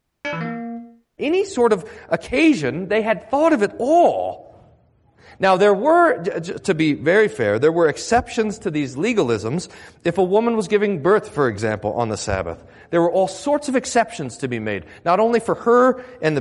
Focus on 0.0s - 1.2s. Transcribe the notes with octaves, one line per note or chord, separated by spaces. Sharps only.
D4
E3
A#3